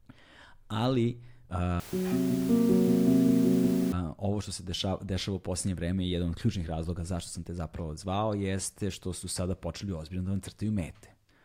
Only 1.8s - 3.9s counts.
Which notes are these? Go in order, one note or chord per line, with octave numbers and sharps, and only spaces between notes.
F#3
C3
C3
A#3
F#3
C3
C3
A#3
F#3
C3